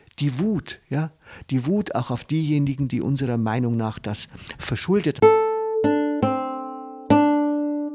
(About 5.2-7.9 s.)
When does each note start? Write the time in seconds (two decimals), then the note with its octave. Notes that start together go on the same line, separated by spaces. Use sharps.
5.22 A4
5.84 D4
6.23 C4
7.10 D4